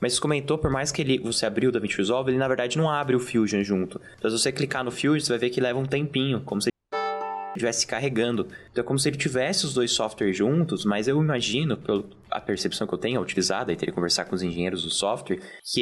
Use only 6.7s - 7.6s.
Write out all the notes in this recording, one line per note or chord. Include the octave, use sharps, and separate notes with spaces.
G3 A4
A4